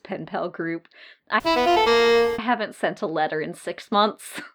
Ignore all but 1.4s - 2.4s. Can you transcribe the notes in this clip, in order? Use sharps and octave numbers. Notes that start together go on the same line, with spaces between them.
E4
B3
F4
A4
A#3